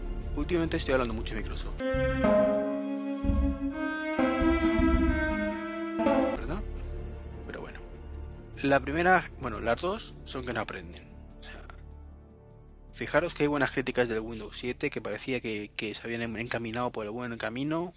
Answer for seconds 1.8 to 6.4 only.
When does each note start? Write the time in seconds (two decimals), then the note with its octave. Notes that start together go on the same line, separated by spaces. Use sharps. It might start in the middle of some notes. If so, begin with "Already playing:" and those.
Already playing: C4
1.94 C#3
2.09 D#3
2.24 G#3
2.39 C#4
3.24 G#3
3.29 A3
3.73 D#4
4.19 C4 E4
4.41 C4
4.64 A3
4.79 C4
4.93 C4
5.08 A3 D#4
5.31 G#3
5.53 E4
5.99 A3 E4
6.06 C#4
6.13 C4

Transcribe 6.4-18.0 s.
¿verdad? Pero bueno. La primera, bueno, las dos son que no aprenden. Fijaros que hay buenas críticas del Windows 7 que parecía que, se habían encaminado por el buen camino,